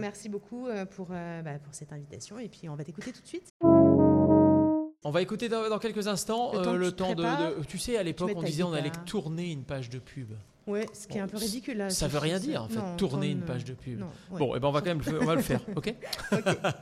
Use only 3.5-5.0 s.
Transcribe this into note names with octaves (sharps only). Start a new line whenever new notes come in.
F#2 C#3 G#3 E4
D#4
D#4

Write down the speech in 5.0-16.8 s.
On va écouter dans, dans quelques instants Le temps euh, le temps de, prépares, de- Tu sais, à l'époque, on disait on allait tourner une page de pub. Ouais, ce qui est un peu ridicule là. Ça veut rien dire en fait, non, tourner une page de pub. non, ouais. Bon, et ben on va quand même le faire, on va le faire, ok